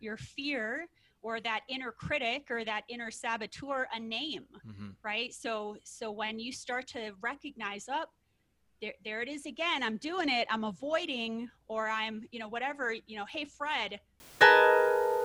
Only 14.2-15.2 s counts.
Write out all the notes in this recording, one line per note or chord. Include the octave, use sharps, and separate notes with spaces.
G#4 A#4 B4 D#5 G#5 A5